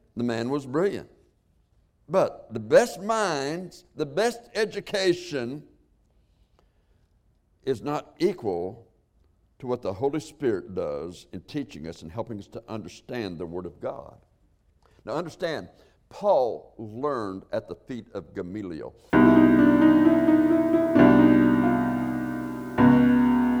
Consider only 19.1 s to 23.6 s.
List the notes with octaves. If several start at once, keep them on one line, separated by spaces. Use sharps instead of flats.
C2 B2 D#4
E4
D#4
D#4
D4
D#4
E4
D#4
E4
E4
C2 B2 D4
D#4
F4
C#2 B2 F#4